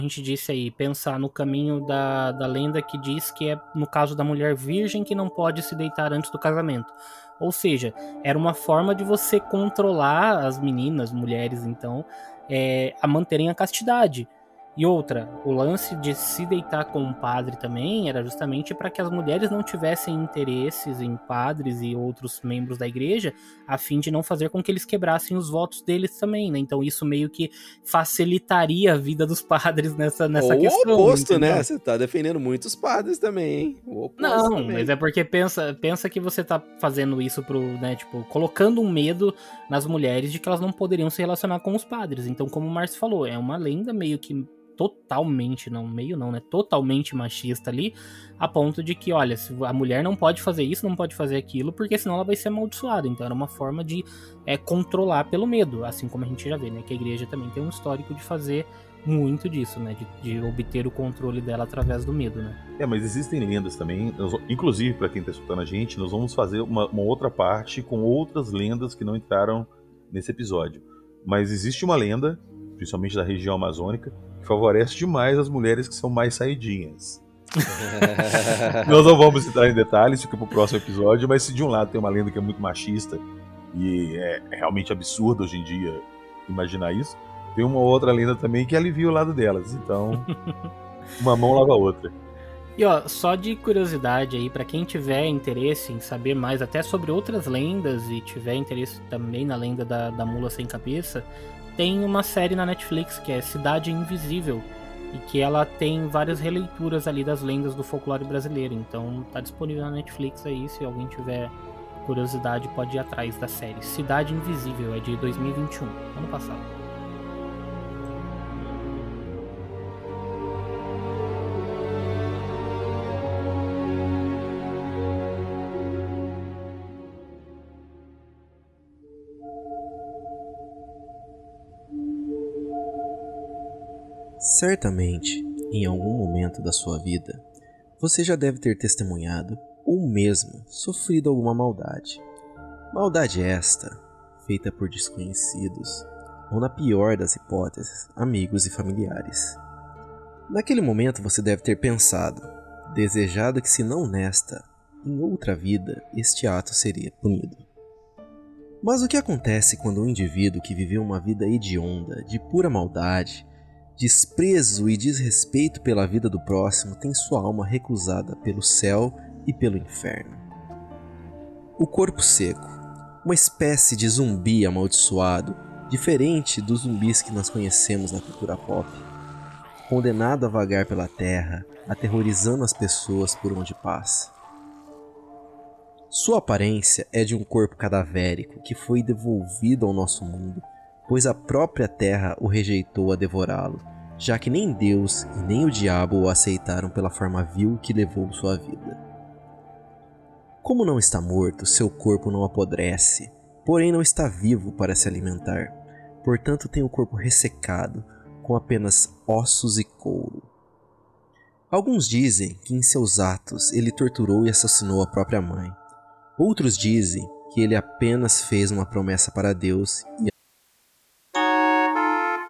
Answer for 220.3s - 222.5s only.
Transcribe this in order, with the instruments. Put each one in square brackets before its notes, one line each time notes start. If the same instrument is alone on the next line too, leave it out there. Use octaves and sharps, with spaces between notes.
[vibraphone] D#4 G#5 A#5 [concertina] F#4 C#5
[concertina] F4 A4